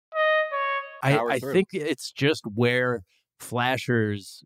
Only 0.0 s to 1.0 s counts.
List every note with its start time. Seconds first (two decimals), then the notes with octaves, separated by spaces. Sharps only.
0.15 D#5
0.52 C#5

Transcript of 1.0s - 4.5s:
I, I through. think it's just where flashers